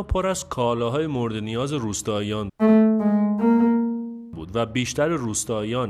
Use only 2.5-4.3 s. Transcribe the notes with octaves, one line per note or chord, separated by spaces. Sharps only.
A3
G#3
A#3